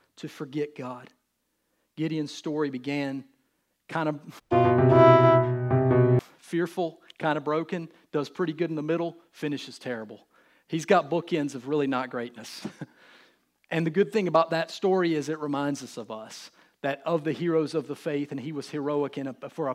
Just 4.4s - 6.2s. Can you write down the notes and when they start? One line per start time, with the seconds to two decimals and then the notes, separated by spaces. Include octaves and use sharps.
4.52 B2 F4
4.64 B2
4.78 C3
4.91 B2 E4
5.71 C3
5.91 B2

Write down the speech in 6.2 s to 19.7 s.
fearful, kind of broken, does pretty good in the middle, finishes terrible. He's got bookends of really not greatness. and the good thing about that story is it reminds us of us that of the heroes of the faith, and he was heroic in a, for a